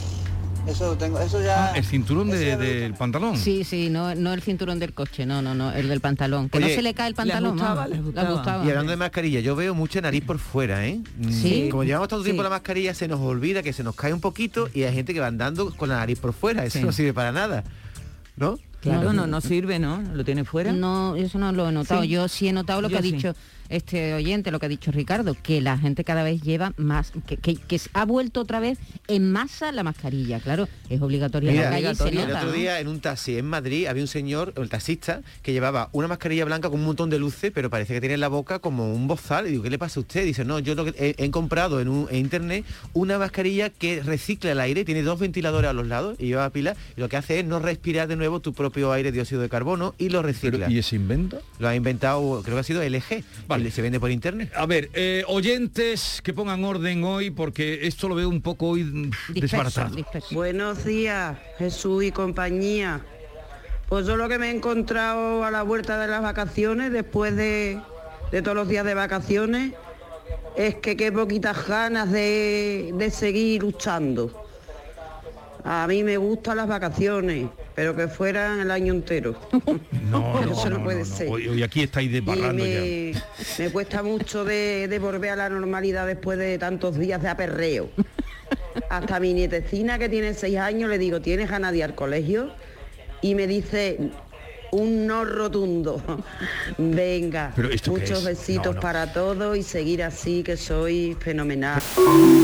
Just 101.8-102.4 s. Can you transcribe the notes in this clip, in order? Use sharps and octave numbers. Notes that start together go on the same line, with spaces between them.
F#4
D3 E4
G3 C4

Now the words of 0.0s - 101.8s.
Eso tengo, eso ya. Ah, el cinturón de- del pantalón. Sí, sí, no, no el cinturón del coche, no, no, no, el del pantalón. Que no se le cae el pantalón. gustaba, vamos. les gustaba. gustaba. Y hablando de mascarilla, yo veo mucha nariz por fuera, ¿eh? Mm, Sí. Como llevamos tanto tiempo Sí. la mascarilla, se nos olvida que se nos cae un poquito y hay gente que va andando con la nariz por fuera. Eso Sí. no sirve para nada. ¿No? Claro, no, no sirve, ¿no? Lo tiene fuera. No, eso no lo he notado. Sí. Yo sí he notado lo Yo que ha dicho este oyente, lo que ha dicho Ricardo, que la gente cada vez lleva más, que, que- que ha vuelto otra vez en masa la mascarilla. Claro, es obligatoria en la calle y se obligatoria. el otro ¿no? día en un taxi en Madrid había un señor, el taxista, que llevaba una mascarilla blanca con un montón de luces, pero parece que tiene en la boca como un bozal. Y digo, ¿qué le pasa a usted? Dice, no, yo lo que he, he comprado en, un, en internet una mascarilla que recicla el aire, tiene dos ventiladores a los lados y lleva pila, y lo que hace es no respirar de nuevo tu propio aire dióxido de carbono y lo recicla. ¿Y ese invento? Lo ha inventado, creo que ha sido LG. Vale. Y Se vende por internet. A ver, eh, oyentes que pongan orden hoy, porque esto lo veo un poco hoy Disperso, desbaratado. disperso. Buenos días, Jesús y compañía. Pues yo lo que me he encontrado a la vuelta de las vacaciones, después de, de todos los días de vacaciones, es que qué poquitas ganas de, de seguir luchando. A mí me gustan las vacaciones, pero que fueran el año entero. No, no, Eso no no, puede no, ser. Hoy, hoy aquí estáis Y desbarrando ya. me, me cuesta mucho de, de volver a la normalidad después de tantos días de aperreo. Hasta mi nietecina que tiene seis años le digo, ¿tienes ganas de ir al colegio? Y me dice no rotundo. Venga, ¿Pero esto qué muchos es? besitos No, no. para todos y seguir así que soy fenomenal.